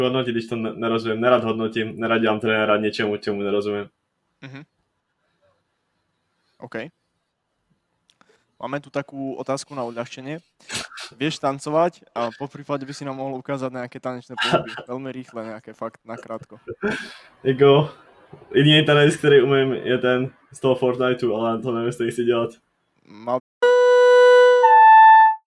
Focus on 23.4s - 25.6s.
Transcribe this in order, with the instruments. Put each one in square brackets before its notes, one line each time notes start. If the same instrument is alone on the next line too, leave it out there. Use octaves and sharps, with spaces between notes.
[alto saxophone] B4
[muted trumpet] A5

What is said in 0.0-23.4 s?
hodnotit, když to ne- nerozumím. Nerad hodnotím, nerad dělám trenéra něčemu, čemu nerozumím. Mhm. OK. Máme tu takú otázku na odľahčenie. Vieš tancovať a po prípade by si nám mohol ukázať nejaké tanečné pohyby. Veľmi rýchle, nejaké fakt nakrátko. Jako, jediný tanec, který umím, je ten z toho Fortniteu, ale to nevím, jestli chci dělat. Mal